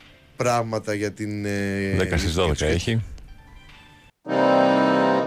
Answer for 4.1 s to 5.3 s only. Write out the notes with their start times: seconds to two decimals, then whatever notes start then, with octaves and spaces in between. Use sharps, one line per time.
4.27 C3 E3 G3 A#3 C4 D#4